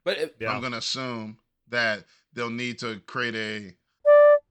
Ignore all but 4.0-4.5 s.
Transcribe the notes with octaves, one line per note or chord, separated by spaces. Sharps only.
D5